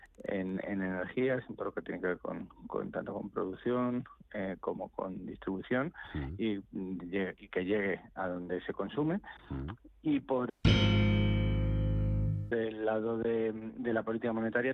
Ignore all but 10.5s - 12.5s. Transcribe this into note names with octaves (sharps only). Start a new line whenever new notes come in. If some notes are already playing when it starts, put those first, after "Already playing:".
G#1 G#2 C#3 F3